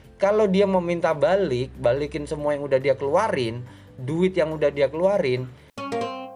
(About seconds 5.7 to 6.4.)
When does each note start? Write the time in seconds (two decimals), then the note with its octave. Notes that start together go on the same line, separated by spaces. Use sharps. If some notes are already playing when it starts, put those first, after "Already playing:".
5.78 C#4
5.92 A#3
6.01 C4